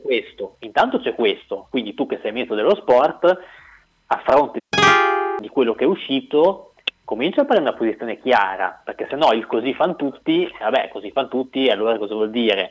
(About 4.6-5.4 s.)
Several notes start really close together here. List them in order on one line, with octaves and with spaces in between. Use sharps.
G#5 G#4 G4 F4